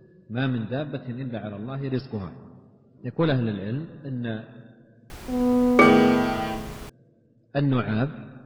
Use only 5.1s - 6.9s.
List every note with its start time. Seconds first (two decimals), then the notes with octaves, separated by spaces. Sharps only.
5.29 B3
5.79 A2 D#3 G#4